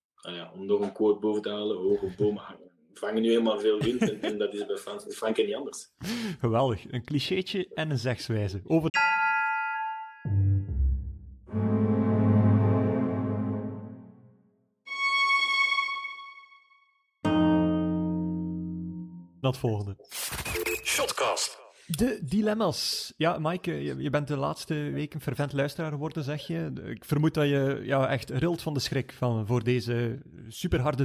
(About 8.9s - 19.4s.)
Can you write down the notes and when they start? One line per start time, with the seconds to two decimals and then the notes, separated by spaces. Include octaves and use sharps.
8.94 A5 F6 G#6 B6 D#7 F7
10.25 G2
10.69 C2
11.50 G#2 B2 F#3 G#3 A3 C4
14.92 C#6
17.25 F2 D#4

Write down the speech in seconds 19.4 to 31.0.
naar het volgende. Shotcast. De dilemma's. Ja, Mike, je, je bent de laatste weken fervent luisteraar geworden, zeg je. Ik vermoed dat je ja, echt rilt van de schrik van, voor deze superharde